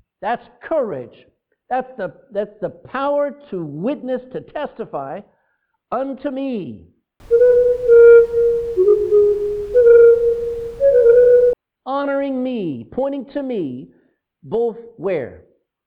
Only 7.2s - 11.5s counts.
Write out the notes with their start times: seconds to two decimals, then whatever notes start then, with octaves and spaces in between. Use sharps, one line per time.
7.31 A#4
7.38 B4
7.88 A#4
8.76 F#4
8.85 G#4
9.10 G#4
9.74 B4
9.83 A#4
10.80 C#5
10.92 B4
11.03 A#4
11.14 B4